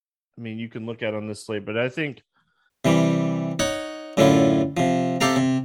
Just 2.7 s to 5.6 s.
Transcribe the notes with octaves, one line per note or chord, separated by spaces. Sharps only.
C3 E3 G3
D#4 C#5 F#5
F#2 A2 D3 E4 F4
C3 F3
C3 G4 A4 F5 A#5
C3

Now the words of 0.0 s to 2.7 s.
I mean you can look at on this slate, but I think